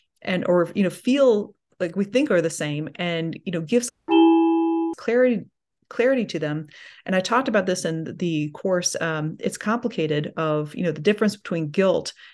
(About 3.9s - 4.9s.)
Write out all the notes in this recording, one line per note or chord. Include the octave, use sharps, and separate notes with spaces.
E4 G4 G#5 B5 E7 G7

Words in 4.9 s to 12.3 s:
clarity clarity to them. And i talked about this in the course um, it's complicated of you know the difference between guilt